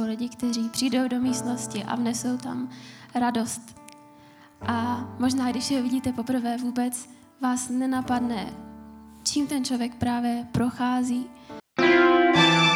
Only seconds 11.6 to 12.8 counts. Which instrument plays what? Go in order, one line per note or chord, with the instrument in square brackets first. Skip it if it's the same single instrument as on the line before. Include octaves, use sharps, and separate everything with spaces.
[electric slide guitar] C4 E4 [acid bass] F4
[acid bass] E3 [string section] A5 D6